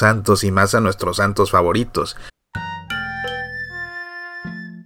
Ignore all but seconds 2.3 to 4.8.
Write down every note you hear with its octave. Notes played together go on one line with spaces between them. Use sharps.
F#2 E3 A#5 F#6
E1 A3 G5 F6 A6 D7 F#7
B4 G7
F4
F3 A3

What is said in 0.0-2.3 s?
santos y más a nuestros santos favoritos,